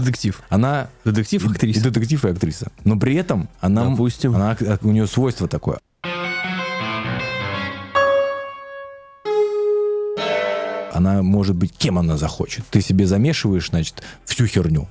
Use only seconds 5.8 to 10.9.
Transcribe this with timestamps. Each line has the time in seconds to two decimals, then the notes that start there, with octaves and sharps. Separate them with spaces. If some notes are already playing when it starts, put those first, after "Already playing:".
6.05 F3
6.24 F#5
6.44 F#3
6.59 C5
6.80 A2
7.04 B1
7.20 C5
7.41 G2
7.54 C#4
7.95 C#5 C#6
9.25 G#4
10.17 G2 A3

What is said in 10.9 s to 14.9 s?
Она может быть кем она захочет. Ты себе замешиваешь, значит, всю херню.